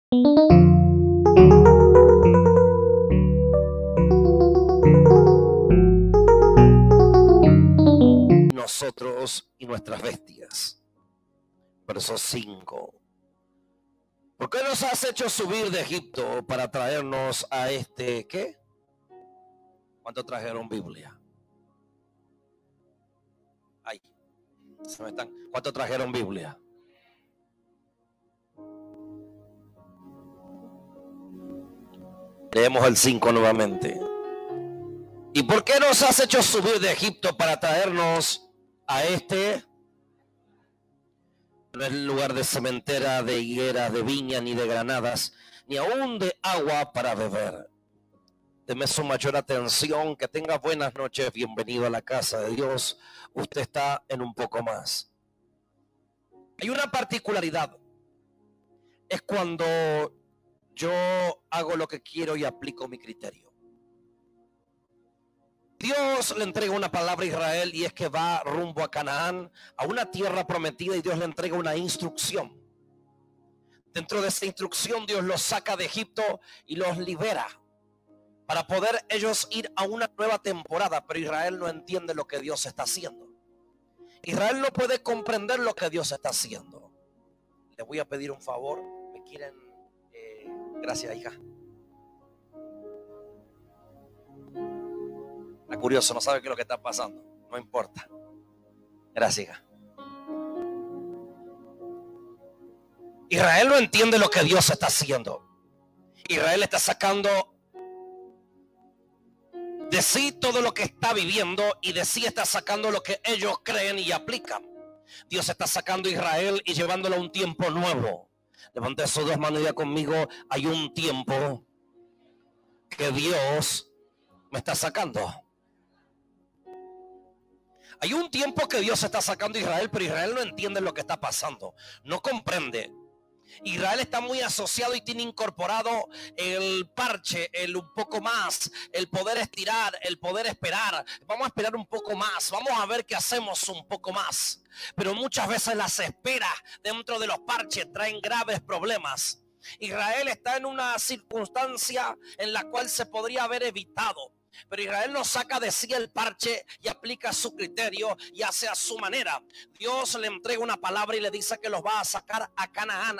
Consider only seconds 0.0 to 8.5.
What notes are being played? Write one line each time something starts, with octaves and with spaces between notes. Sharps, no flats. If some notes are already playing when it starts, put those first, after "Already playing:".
B3
D4
D#4
F2 D3 F3 F4
G#4
D#2 D3 F#3 F#4
G#4
A#4
A#4
B4
A#4
F#2 F3 A#4
B4
A#4
B4
D2 D3 F#3
D5
D2 D3 F3 B4
F#4
F4
F4
F#4
F#4
F2 D3 F3 A#4
B4
A#4
F#4
G#4
F#4
G#1 G#2 F3
G#4
A#4
G#4
B1 B2 F#3 G#4
G#4
F#4
F#4
F4
F#2 D3 F#3 D#4
D#4
D4
B3
D3 F3 F4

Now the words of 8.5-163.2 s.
nosotros y nuestras bestias. Verso 5. ¿Por qué nos has hecho subir de Egipto para traernos a este qué? ¿Cuánto trajeron Biblia? Se. ¿Cuántos trajeron Biblia? Leemos el 5 nuevamente. ¿Y por qué nos has hecho subir de Egipto para traernos a este? No es lugar de cementera, de higueras, de viña, ni de granadas, ni aún de agua para beber. Deme su mayor atención, que tenga buenas noches, bienvenido a la casa de Dios. Usted está en un poco más. Hay una particularidad. Es cuando yo hago lo que quiero y aplico mi criterio. Dios le entrega una palabra a Israel y es que va rumbo a Canaán, a una tierra prometida y Dios le entrega una instrucción. Dentro de esa instrucción Dios los saca de Egipto y los libera para poder ellos ir a una nueva temporada, pero Israel no entiende lo que Dios está haciendo. Israel no puede comprender lo que Dios está haciendo. Le voy a pedir un favor, me quieren... Eh, gracias, hija. Está curioso, no sabe qué es lo que está pasando. No importa. Gracias, hija. Israel no entiende lo que Dios está haciendo. Israel está sacando de sí todo lo que está viviendo y de sí está sacando lo que ellos creen y aplican. Dios está sacando a Israel y llevándolo a un tiempo nuevo. Levante sus dos manos ya conmigo. Hay un tiempo que Dios me está sacando. Hay un tiempo que Dios está sacando a Israel, pero Israel no entiende lo que está pasando. No comprende. Israel está muy asociado y tiene incorporado el parche, el un poco más, el poder estirar, el poder esperar. Vamos a esperar un poco más, vamos a ver qué hacemos un poco más. Pero muchas veces las esperas dentro de los parches traen graves problemas. Israel está en una circunstancia en la cual se podría haber evitado. Pero Israel no saca de sí el parche y aplica su criterio y hace a su manera. Dios le entrega una palabra y le dice que los va a sacar a Canaán,